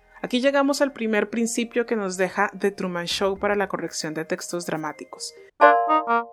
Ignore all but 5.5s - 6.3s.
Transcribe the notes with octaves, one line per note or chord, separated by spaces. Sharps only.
D4 A#4 D5 F5 A5 C6
D#4
A#3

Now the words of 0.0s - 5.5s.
Aquí llegamos al primer principio que nos deja The Truman Show para la corrección de textos dramáticos.